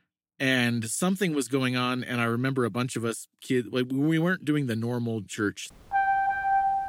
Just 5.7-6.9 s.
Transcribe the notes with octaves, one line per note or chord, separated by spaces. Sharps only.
G5
G5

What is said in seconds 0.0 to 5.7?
and something was going on. And I remember a bunch of us kids, like we weren't doing the normal church